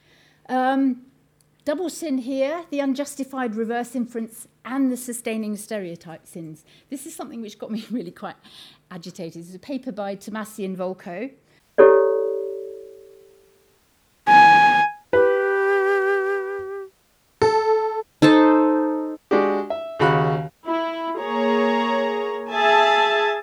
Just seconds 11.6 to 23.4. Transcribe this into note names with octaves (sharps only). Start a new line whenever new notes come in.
E4 G4 A4 C#5 D5
G#5
G4 B4
A4
D#4 A4 C5 A5
G#3 D4 F#4 G4
E5
D#2 C#3 F#4 B5 F#6
E4
A#3 G#4 C#5 A#5
G#4 E5 G#5 A5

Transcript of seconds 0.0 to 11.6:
Um, double sin here, the unjustified reverse inference and the sustaining stereotype sins. This is something which got me really quite agitated. It's a paper by Tomasi and Volkow.